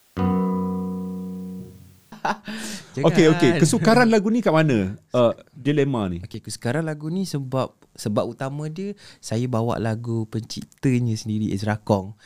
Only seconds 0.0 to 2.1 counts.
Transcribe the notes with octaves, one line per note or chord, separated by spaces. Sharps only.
F#2 B3